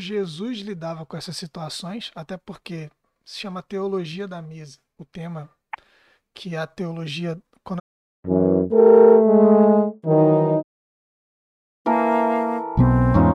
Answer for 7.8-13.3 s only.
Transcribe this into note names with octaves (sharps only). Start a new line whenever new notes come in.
F#2 E3
A3 G4 A4 A#4
G#3
D#3 E3 F#3 D#4
E3 A#3 A4 A#4
B1 B2 B3 C4
E2 G#2 C#4 D#4 F4